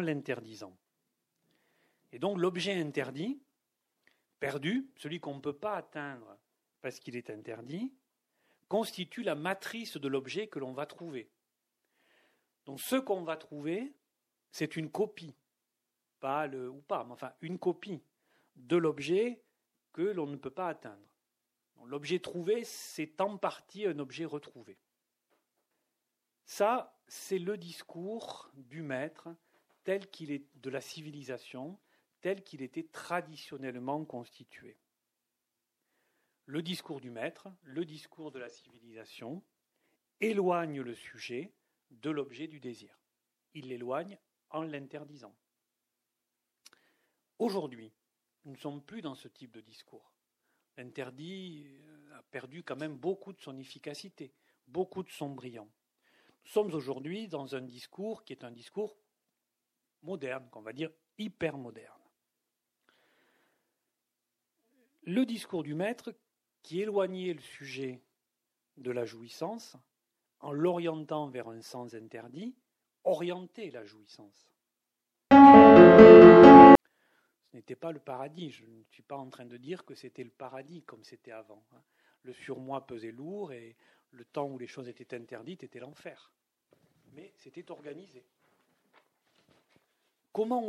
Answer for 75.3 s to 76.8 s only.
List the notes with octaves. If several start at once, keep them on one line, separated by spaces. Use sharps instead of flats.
C#4
A3
F3
A3
F3
C#4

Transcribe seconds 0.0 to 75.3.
l'interdisant. Et donc l'objet interdit, perdu, celui qu'on ne peut pas atteindre parce qu'il est interdit, constitue la matrice de l'objet que l'on va trouver. Donc ce qu'on va trouver, c'est une copie, pas le ou pas, mais enfin une copie de l'objet que l'on ne peut pas atteindre. L'objet trouvé, c'est en partie un objet retrouvé. Ça, c'est le discours du maître tel qu'il est de la civilisation, tel qu'il était traditionnellement constitué. Le discours du maître, le discours de la civilisation, éloigne le sujet de l'objet du désir. Il l'éloigne en l'interdisant. Aujourd'hui, nous ne sommes plus dans ce type de discours. L'interdit euh, a perdu quand même beaucoup de son efficacité, beaucoup de son brillant. Nous sommes aujourd'hui dans un discours qui est un discours moderne, qu'on va dire hyper moderne. Le discours du maître qui éloignait le sujet de la jouissance en l'orientant vers un sens interdit, orientait la jouissance.